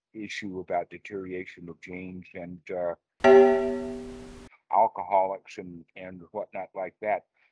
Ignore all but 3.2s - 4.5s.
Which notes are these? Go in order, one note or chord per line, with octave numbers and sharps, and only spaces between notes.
B3 G4 C#5 E5 G5